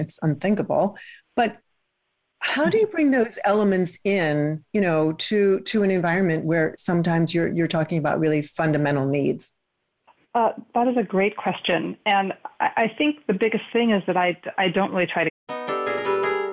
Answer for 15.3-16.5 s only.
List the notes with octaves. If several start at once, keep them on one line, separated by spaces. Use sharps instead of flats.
B3 D#4
D4 G4 A4
A#2 G#4 A#4
A#4
G3 A4 B4
A3 G#4 A#4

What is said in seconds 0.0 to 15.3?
It's unthinkable. But how do you bring those elements in, you know, to to an environment where sometimes you're you're talking about really fundamental needs? Uh, that is a great question. And I, I, think the biggest thing is that I, I don't really try to